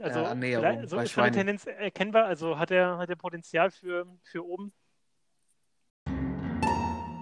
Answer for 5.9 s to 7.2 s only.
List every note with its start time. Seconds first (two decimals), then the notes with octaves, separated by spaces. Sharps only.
6.06 C#2 F#2 C4
6.42 E2 E3 A#3
6.62 A5 A#5